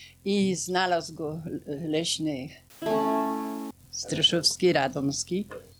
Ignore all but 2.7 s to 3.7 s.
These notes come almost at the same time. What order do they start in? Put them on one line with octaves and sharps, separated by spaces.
E4 A3 C#4